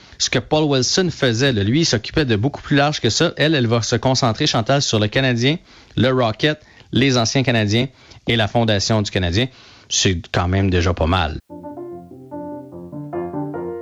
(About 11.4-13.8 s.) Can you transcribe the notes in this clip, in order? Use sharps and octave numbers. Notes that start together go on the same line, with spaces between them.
F2 D4
D4
C3
F4
F2
C3
F2 D4
C3
F2
D3
F2 F4
D3 D4 G4
F2 F4 A#4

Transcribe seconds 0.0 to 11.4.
ce que Paul Wilson faisait. Lui, il s'occupait de beaucoup plus large que ça. Elle, elle va se concentrer, Chantal, sur le Canadien, le Rocket, les anciens Canadiens et la Fondation du Canadien. C'est quand même déjà pas mal.